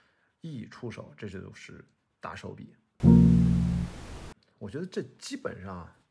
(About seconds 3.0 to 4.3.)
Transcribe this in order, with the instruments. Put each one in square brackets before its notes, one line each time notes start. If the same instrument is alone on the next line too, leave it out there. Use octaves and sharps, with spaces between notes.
[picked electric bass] D2 C3 F3 A#3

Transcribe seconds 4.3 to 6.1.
我觉得这基本上啊。